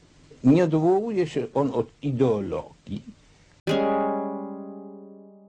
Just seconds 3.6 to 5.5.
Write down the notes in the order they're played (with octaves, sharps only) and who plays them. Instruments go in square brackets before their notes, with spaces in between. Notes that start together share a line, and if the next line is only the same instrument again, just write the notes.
[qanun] G3 G#3 C#4